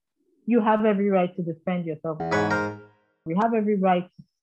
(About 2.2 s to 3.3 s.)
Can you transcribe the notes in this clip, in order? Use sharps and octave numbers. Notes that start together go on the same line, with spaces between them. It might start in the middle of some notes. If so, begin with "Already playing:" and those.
Already playing: E2
G#2 B4 C#5
A#4 C5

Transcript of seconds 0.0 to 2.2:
You have every right to defend yourself.